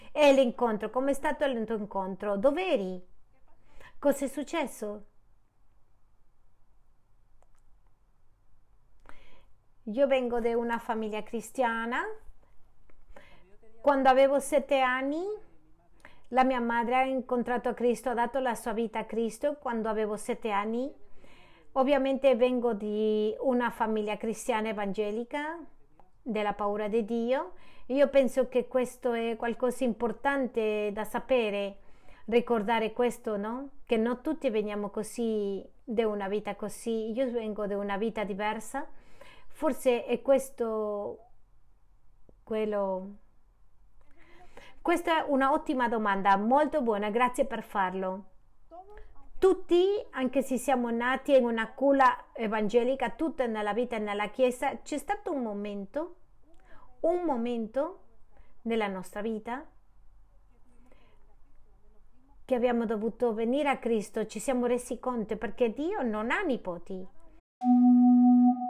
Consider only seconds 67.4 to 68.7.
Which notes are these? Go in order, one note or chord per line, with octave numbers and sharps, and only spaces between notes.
B3